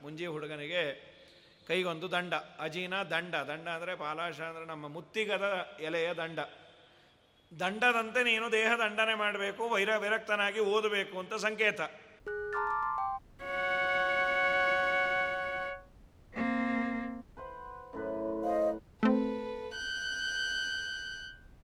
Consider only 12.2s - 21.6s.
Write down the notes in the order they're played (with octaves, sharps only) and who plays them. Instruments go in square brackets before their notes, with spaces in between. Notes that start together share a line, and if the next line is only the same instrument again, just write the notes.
[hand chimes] G#4 F#6
A5 A#5 C6 D6 F6 A6
A5 D6
C6
G5
[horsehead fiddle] C#5 F#5
[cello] A#3 C4
[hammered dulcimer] B4 C5 F#5
F#2 A2 B4
[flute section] C5 D#5 F5 [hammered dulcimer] F#5
[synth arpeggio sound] A3 C4 [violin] A4 B4
[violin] F#6 G6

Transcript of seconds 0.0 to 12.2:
ಮುಂಜಿ ಹುಡುಗನಿಗೆ ಕೈಗೊಂದು ದಂಡ. ಅಜೀನ ದಂಡ. ದಂಡ ಅಂದರೆ ಪಾಲಾಶ ಅಂದರೆ ನಮ್ಮ ಮುತ್ತಿಗದ ಎಲೆಯ ದಂಡ. ದಂಡದಂತೆ ನೀನು ದೇಹ ದಂಡನೆ ಮಾಡಬೇಕು, ವೈರ ವಿರಕ್ತನಾಗಿ ಓದಬೇಕು ಅಂತ ಸಂಕೇತ.